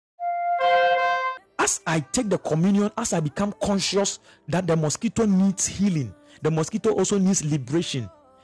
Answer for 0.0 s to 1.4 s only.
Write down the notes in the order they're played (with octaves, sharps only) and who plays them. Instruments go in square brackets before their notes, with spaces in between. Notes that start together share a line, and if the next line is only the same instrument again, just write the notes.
[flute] F5
[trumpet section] C5
C5